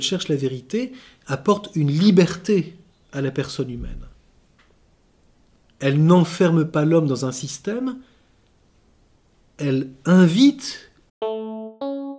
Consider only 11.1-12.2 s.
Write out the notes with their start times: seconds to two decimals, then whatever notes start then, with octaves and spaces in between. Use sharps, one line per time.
11.22 A3
11.81 C#4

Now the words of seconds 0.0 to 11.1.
cherche la vérité, apporte une liberté à la personne humaine. Elle n'enferme pas l'homme dans un système, elle invite